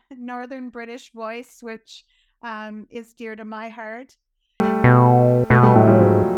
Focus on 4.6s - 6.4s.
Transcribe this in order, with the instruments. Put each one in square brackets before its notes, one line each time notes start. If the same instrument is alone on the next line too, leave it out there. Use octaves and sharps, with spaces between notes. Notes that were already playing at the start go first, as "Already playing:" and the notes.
Already playing: [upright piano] G3 A3
[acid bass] B2
[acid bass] B2 [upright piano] A3 B3
[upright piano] G3 A3
[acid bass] A2 [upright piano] F#3 G#3
[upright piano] F3 G3
[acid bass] G#2 [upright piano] F#3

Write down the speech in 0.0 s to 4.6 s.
Northern British voice, which um, is dear to my heart.